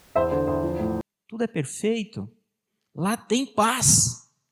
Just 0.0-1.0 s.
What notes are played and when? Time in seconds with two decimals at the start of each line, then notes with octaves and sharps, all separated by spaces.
0.15 E2 C5 E5
0.31 D3 C5
0.47 E2 C5
0.63 F3
0.79 A2